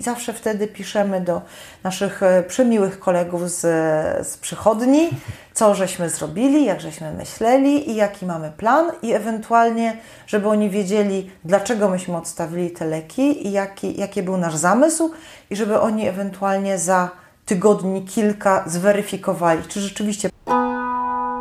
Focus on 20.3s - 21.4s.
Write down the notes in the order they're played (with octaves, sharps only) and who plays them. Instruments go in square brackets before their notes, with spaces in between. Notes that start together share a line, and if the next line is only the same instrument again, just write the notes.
[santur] B3 B4 G#5 A#5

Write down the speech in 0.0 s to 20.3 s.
zawsze wtedy piszemy do naszych e, przemiłych kolegów z, z przychodni, co żeśmy zrobili, jak żeśmy myśleli i jaki mamy plan i ewentualnie, żeby oni wiedzieli, dlaczego myśmy odstawili te leki i jaki, jaki był nasz zamysł i żeby oni ewentualnie za tygodni, kilka zweryfikowali, czy rzeczywiście